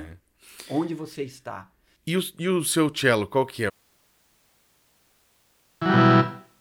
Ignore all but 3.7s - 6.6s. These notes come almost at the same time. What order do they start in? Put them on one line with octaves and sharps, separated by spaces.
E3 F#3 G3 B2 E4